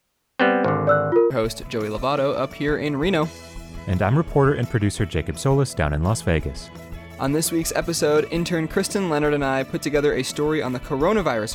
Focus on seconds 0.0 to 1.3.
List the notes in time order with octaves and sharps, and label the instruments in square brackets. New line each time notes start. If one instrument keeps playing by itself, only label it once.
[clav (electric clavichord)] G3 B3 C4
[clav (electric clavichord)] G#1 D3 [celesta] C5
[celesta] D5 E6 F#6
F4 A#4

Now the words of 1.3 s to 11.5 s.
host, Joey Lovato, up here in Reno. And I'm reporter and producer Jacob Solis down in Las Vegas. On this week's episode, intern Kristen Leonard and I put together a story on the coronavirus